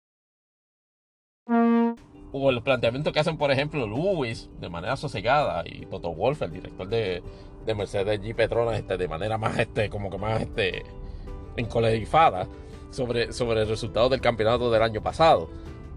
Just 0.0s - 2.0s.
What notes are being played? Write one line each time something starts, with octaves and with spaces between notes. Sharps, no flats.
A#3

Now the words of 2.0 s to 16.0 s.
o el planteamiento que hacen, por ejemplo, Lewis de manera sosegada y Toto Wolff, el director de, de Mercedes G Petronas, este, de manera más, este, como que más, este, encolerifada sobre, sobre el resultado del campeonato del año pasado